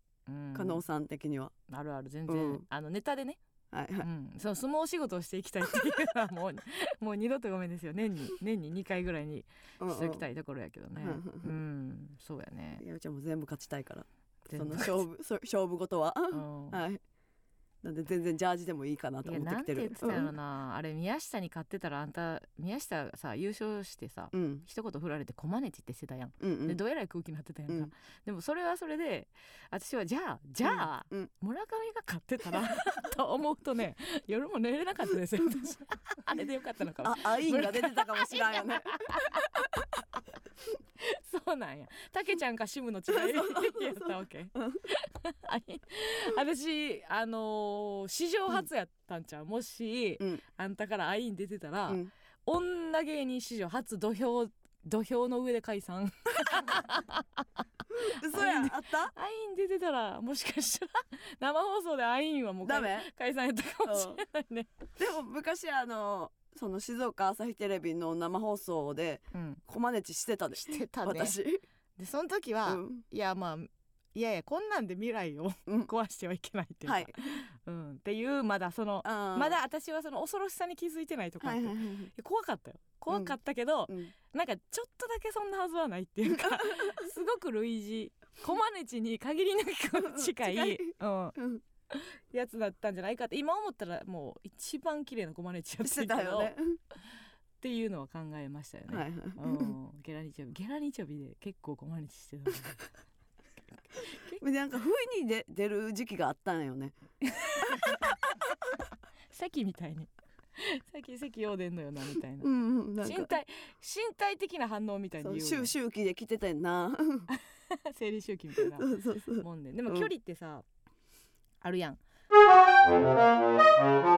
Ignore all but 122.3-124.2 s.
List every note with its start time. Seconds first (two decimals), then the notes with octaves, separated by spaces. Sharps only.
122.31 G#4
122.47 F#4
122.66 G5
122.84 F2
123.01 C3
123.15 A#3
123.36 A#2
123.58 D#5
123.77 C#3
124.02 F3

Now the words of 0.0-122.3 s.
うん。加納さん的には、あるある全然、うん。あのネタでね、はいはい。うん、その相撲仕事をしていきたいっていうのはもうもう二度とごめんですよ。年に年に2回ぐらいに しておきたいいところやけどね。うんうんそうやね。いやうちはもう全部勝ちたいから。その勝負そ勝負事は。うん。はいなんで全然ジャージでもいいかなと思ってきてる。言ってたやろな、あれ宮下に勝ってたらあんた宮下さ優勝してさ、うん。うん一言振られて「こまねち」ってしてたやん、うんうん。でどえらい空気になってたやんか、うん。でもそれはそれで私はじゃあじゃあ、うん。うん。村上が勝ってたらと思うとね夜も寝れなかったですよ私。あれでよかったのかも。あアインが出てたかもしらんよね。そうなんや。たけちゃんかシムの違いやったわけ。私あのー史上初やったんちゃう？もし、うん。あんたからアイン出てたら、うん。女芸人史上初土俵土俵の上で解散。嘘やあった？アイン出てたらもしかしたら生放送でアインはもうダメ。解散やったかもしれないね。でも昔あのその静岡朝日テレビの生放送でうん。コマネチしてたで。してたね。私、でその時は、うん。いやまあいやいやこんなんで未来をうん。壊してはいけないっていうか、はい。うん、っていうまだそのまだ私はその恐ろしさに気づいてないとこあって、はいはいはいはい。いや怖かったよ。怖かったけど、うん。なんかちょっとだけそんなはずはないっていうかすごく類似。コマネチに限りなく近い うん、うん。やつだったんじゃないかって今思ったらもう一番綺麗なコマネチやっしてたよね。っていうのは考えましたよね、はいゲラニチョビ。ゲラニチョビで結構コマネチしてたでなんか不意にで出る時期があったんよね。さっきみたいに。さっき席ようでんのよなみたいな。うんうんなんか。身体身体的な反応みたいそうに言うの周周期で来てたんな。生理周期みたいなそうそうそう。もんで。でもうん。距離ってさ、あるやん。